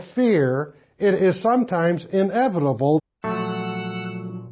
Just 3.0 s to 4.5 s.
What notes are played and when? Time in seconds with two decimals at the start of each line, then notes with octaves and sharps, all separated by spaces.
3.24 A#2 F3 F#3 A3 A4 F#5 E6